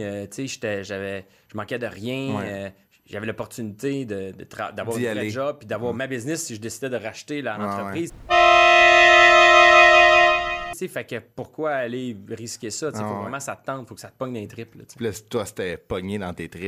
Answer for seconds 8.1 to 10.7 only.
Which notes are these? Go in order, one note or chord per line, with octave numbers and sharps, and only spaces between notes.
F4 D#5 E5